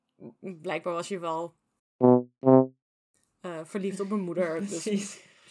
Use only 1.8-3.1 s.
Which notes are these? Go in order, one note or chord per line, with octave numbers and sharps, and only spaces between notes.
B2
C3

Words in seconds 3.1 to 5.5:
eh, verliefd op mijn moeder. Dus Precies.